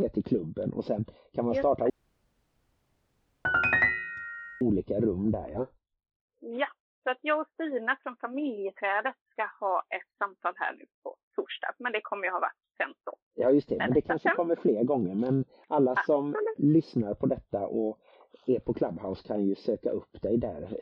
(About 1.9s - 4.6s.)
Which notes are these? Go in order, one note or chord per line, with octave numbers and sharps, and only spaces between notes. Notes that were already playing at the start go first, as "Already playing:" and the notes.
F#6
F6
D#7
A#6
B6